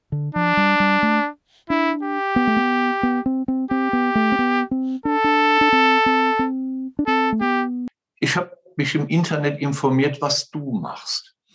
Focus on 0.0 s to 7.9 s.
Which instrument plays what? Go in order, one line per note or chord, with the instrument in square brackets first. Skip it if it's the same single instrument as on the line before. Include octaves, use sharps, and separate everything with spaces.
[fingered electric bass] D3
[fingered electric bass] F3 [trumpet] D4
[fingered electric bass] G3
G3
A3
[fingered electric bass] D4 [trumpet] E4
[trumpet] G4
[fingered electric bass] B3
A3
B3
B3
C4
C4
[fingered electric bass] C4 [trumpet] G4
[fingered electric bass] B3
A3
C4
B3
C4
[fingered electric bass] D4 [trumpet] A4
[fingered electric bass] D4
D4
C4
C4
C4
D4
[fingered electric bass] C4 [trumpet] A4
[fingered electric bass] A3
[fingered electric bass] B3 [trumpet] G4